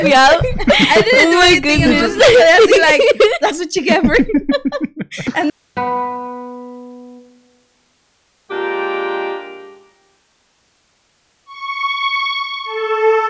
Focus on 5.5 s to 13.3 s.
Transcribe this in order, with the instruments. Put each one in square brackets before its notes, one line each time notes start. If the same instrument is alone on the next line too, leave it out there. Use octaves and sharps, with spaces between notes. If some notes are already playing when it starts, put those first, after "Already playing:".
[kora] B3 B4
[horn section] A#2 G#3 D4 G4 G5 A#5
[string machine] C#6
A4